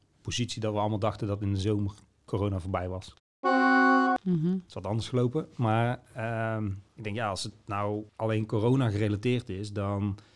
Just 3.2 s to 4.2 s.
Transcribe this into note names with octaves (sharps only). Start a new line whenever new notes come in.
C4 F#4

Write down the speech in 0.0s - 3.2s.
positie dat we allemaal dachten dat in de zomer corona voorbij was.